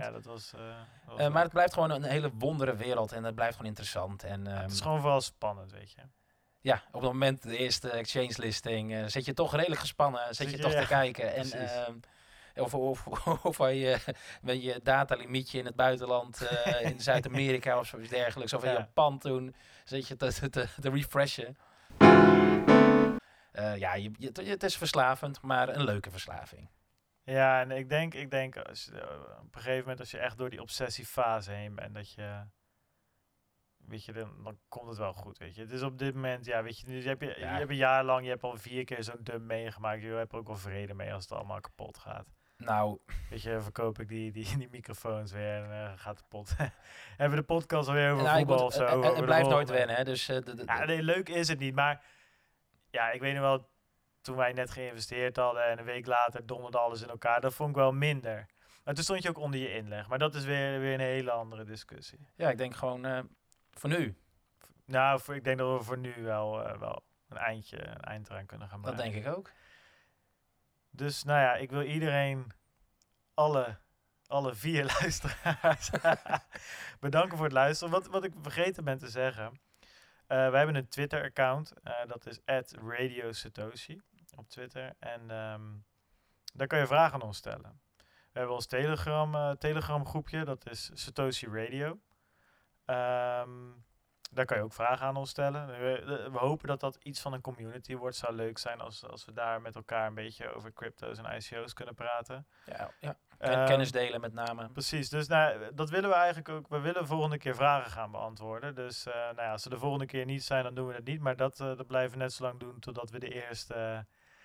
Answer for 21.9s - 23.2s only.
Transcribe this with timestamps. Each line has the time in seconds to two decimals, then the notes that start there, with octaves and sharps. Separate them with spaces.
22.01 G#2 C#3 E3 F4 F#4 F#5
22.68 D3 A3 B3 C4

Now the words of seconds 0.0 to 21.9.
Ja, dat was... eh, dat was Eh, maar het blijft gewoon een hele wondere wereld en het blijft gewoon interessant. En ehm, het is gewoon vooral spannend, weet je. ja, op het moment de eerste exchange listing eh, zit je toch redelijk gespannen, zit Zit je je- toch ja, te kijken. En, ehm, of, of, of waar je met je datalimietje in het buitenland, in Zuid-Amerika of zoiets dergelijks, of in Ja. Japan toen, zit je te, te, te, refreshen.